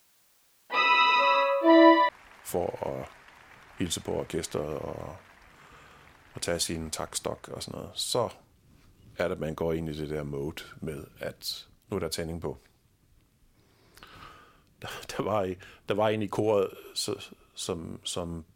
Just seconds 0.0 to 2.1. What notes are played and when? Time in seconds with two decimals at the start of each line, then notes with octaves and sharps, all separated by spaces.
0.73 B5 D#6 E6
1.20 C#5
1.63 E4 D5 B5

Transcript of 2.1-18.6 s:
for at hilse på orkestret og, og tage sin takstok og sådan noget, så er det, at man går ind i det der mode med, at nu er der tænding på. Der, der, var, der var en i koret, så, som, som